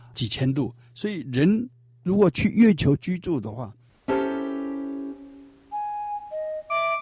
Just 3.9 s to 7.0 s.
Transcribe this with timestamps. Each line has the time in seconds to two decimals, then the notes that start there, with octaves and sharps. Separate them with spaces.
4.08 C#4 E4 G4 A4 A#4 C5
5.72 G#5
6.31 D#5
6.70 E5 D6